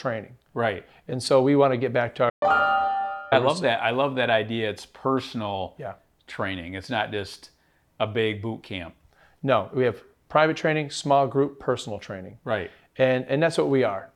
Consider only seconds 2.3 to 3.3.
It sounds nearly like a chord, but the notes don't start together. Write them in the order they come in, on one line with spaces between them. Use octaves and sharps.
D5 G5 D#6 F6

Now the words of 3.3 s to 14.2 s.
I love that. I love that idea. It's personal yeah. training. It's not just a big boot camp. No, we have private training, small group, personal training. Right and and that's what we are.